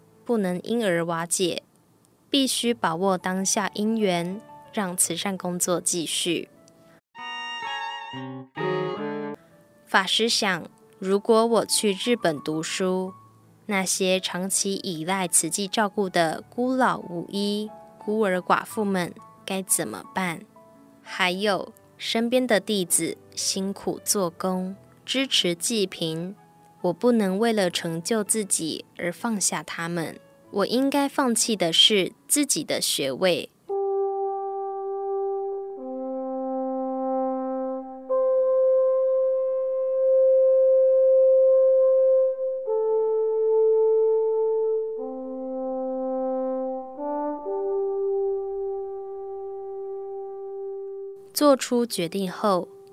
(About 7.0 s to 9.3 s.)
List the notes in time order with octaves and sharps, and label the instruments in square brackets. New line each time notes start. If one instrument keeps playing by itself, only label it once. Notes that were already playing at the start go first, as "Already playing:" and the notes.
[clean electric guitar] B3 [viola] A#5
[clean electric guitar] A4 C#5 G#5
C3 C#4
[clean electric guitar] D#3 F3 A#5 [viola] F#3 G#4
[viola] D3 [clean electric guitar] G#3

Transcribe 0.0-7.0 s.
不能因而瓦解，必须把握当下因缘，让慈善工作继续。